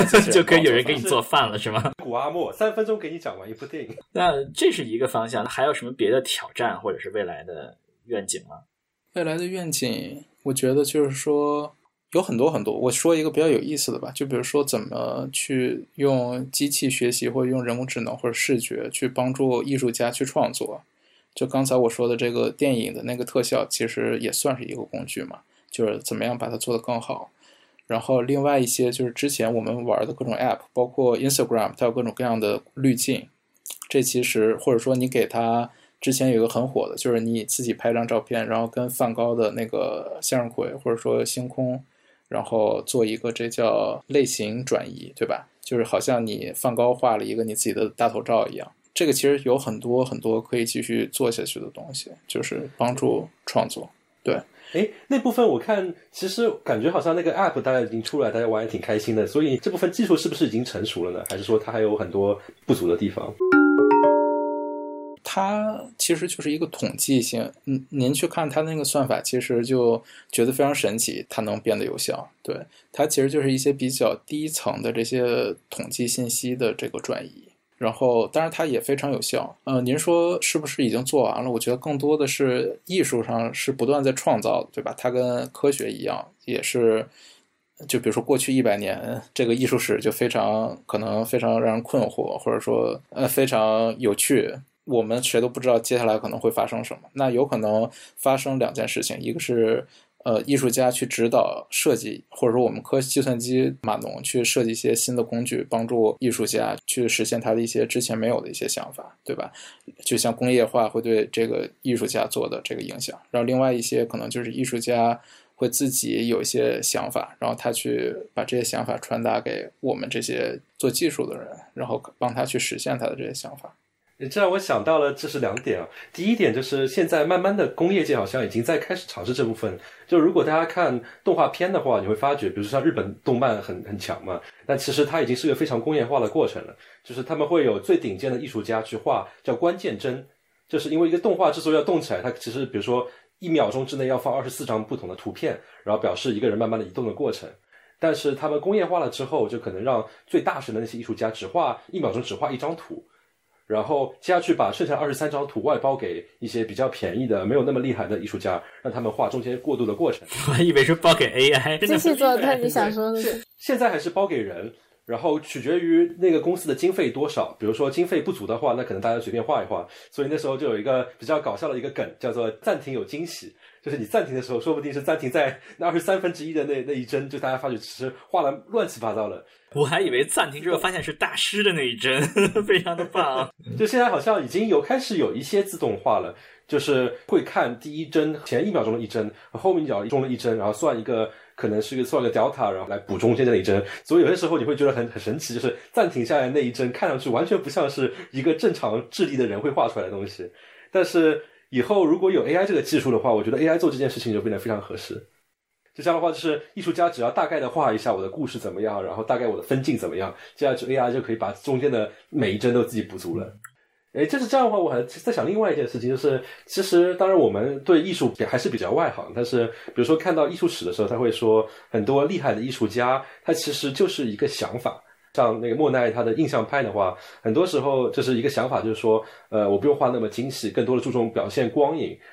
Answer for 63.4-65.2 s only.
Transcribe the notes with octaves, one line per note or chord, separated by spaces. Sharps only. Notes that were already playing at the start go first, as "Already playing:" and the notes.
Already playing: F#4
D4 F6
G#4
A#5
D5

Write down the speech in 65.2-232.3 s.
它其实就是一个统计性。嗯，您去看它那个算法，其实就觉得非常神奇，它能变得有效。对，它其实就是一些比较低层的这些统计信息的这个转移。然后，当然它也非常有效。呃，您说是不是已经做完了？我觉得更多的是艺术上是不断在创造，对吧？它跟科学一样，也是，就比如说过去一百年这个艺术史就非常可能非常让人困惑，或者说呃非常有趣。我们谁都不知道接下来可能会发生什么。那有可能发生两件事情，一个是。呃，艺术家去指导设计，或者说我们科计算机码农去设计一些新的工具，帮助艺术家去实现他的一些之前没有的一些想法，对吧？就像工业化会对这个艺术家做的这个影响，然后另外一些可能就是艺术家会自己有一些想法，然后他去把这些想法传达给我们这些做技术的人，然后帮他去实现他的这些想法。这让我想到了，这是两点啊。第一点就是现在慢慢的工业界好像已经在开始尝试这部分。就如果大家看动画片的话，你会发觉，比如说像日本动漫很很强嘛，但其实它已经是个非常工业化的过程了。就是他们会有最顶尖的艺术家去画叫关键帧，就是因为一个动画之所以要动起来，它其实比如说一秒钟之内要放二十四张不同的图片，然后表示一个人慢慢的移动的过程。但是他们工业化了之后，就可能让最大神的那些艺术家只画一秒钟只画一张图。然后接下去把剩下二十三张图外包给一些比较便宜的、没有那么厉害的艺术家，让他们画中间过渡的过程。我还以为是包给 AI，机器做的。你想说的是，现在还是包给人，然后取决于那个公司的经费多少。比如说经费不足的话，那可能大家随便画一画。所以那时候就有一个比较搞笑的一个梗，叫做“暂停有惊喜”。就是你暂停的时候，说不定是暂停在那二十三分之一的那那一帧，就大家发觉其实画的乱七八糟的。我还以为暂停之后发现是大师的那一帧，非常的棒。就现在好像已经有开始有一些自动化了，就是会看第一帧前一秒钟的一帧和后面一秒钟的一帧，然后算一个可能是一个算一个 delta，然后来补中间的那一帧。所以有些时候你会觉得很很神奇，就是暂停下来那一帧看上去完全不像是一个正常智力的人会画出来的东西，但是。以后如果有 AI 这个技术的话，我觉得 AI 做这件事情就变得非常合适。就这样的话，就是艺术家只要大概的画一下我的故事怎么样，然后大概我的分镜怎么样，接下去 AI 就可以把中间的每一帧都自己补足了。哎，就是这样的话，我还在想另外一件事情，就是其实当然我们对艺术也还是比较外行，但是比如说看到艺术史的时候，他会说很多厉害的艺术家，他其实就是一个想法。像那个莫奈他的印象派的话，很多时候就是一个想法，就是说，呃，我不用画那么精细，更多的注重表现光影，